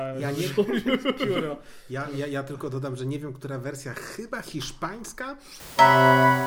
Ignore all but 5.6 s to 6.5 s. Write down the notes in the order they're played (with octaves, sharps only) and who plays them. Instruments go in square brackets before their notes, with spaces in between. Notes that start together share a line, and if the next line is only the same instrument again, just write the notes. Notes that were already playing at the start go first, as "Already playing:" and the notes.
[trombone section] C3 [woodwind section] C#5 F#5 B5 [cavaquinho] E5 [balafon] A#5